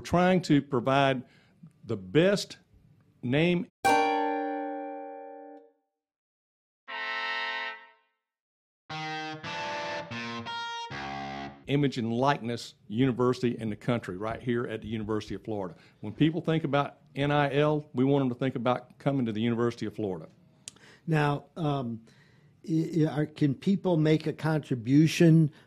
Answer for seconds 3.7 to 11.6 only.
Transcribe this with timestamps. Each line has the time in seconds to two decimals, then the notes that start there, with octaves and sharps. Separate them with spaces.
3.85 D4 A#4 C#5 G5
6.90 A3 C4 A#5
8.91 D#3
9.44 E3 D4
10.11 A#2
10.47 A#4
10.91 C#2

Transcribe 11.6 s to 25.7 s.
image, and likeness university in the country right here at the University of Florida. When people think about NIL, we want them to think about coming to the University of Florida. Now, um, i- i- are, can people make a contribution?